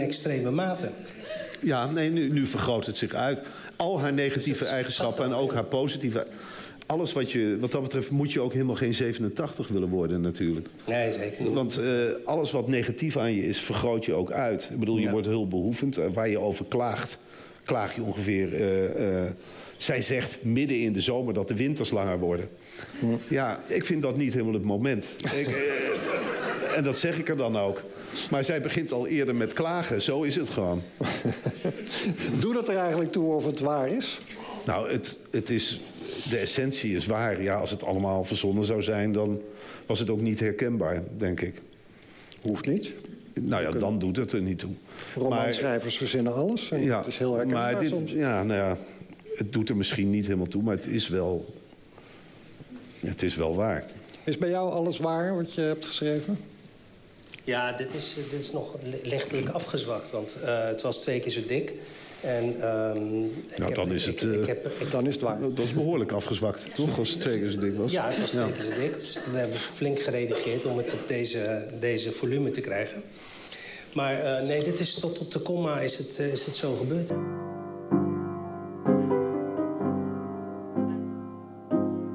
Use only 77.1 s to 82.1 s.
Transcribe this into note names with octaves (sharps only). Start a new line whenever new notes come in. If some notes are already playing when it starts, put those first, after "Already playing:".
Already playing: G2 D3 F3 B4 D5
G2 D3 F3
G2 D3 G3 C4 G#4 C5
G4 B4
D4
D#4
G2 D3 G3 C4
G#2 F3 C4
G#2 F3 C4 D#4